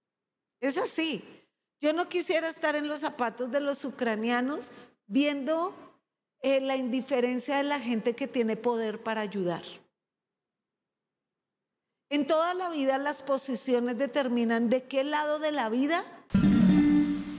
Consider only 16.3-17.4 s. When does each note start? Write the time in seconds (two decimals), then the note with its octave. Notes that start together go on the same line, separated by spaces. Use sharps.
16.34 G3
16.43 D4
16.52 A#3
16.60 F#3
16.69 D4